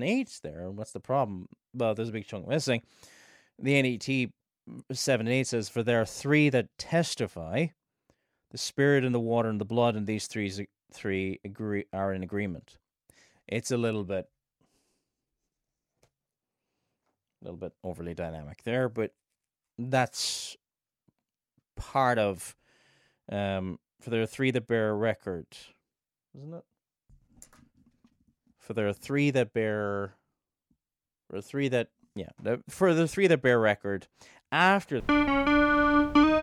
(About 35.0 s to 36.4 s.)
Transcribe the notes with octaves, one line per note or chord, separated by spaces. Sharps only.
D4
C#4
D4
D4
D#4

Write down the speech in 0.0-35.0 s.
eight's there. What's the problem?" Well, there's a big chunk missing. The NET seven and eight says, "For there are three that testify, the Spirit and the water and the blood, and these three three agree are in agreement." It's a little bit a little bit overly dynamic there, but that's part of. Um, for there are three that bear record, isn't it? For there are three that bear. For three that yeah, for the three that bear record. After